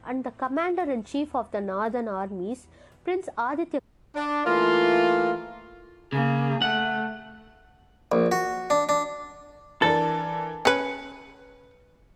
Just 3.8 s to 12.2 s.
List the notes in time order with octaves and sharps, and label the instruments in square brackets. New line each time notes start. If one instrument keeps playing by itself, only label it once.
[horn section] D4
E3 A3 A#3 F4
[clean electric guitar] C#3 [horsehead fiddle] A#3 G#4
[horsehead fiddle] A3 [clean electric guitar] F#5
[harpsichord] A#1
F#4
D4
D4
[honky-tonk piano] E3 D4 A#4 [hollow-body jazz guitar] A4
[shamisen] C#4 B4 [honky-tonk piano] C#7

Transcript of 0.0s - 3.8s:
and the commander in chief of the northern armies, Prince Aditya